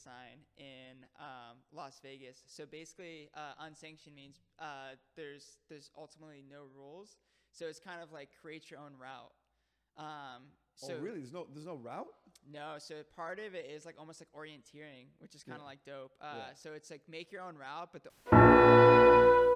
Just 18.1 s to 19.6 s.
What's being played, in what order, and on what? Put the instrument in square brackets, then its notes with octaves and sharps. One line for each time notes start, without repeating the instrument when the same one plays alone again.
[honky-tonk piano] A#1 [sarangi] B4